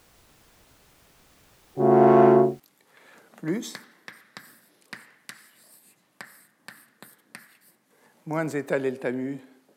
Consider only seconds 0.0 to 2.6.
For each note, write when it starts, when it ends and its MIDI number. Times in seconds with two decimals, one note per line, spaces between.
1.78 2.49 49
1.78 2.49 57
1.78 2.49 65
1.78 2.46 66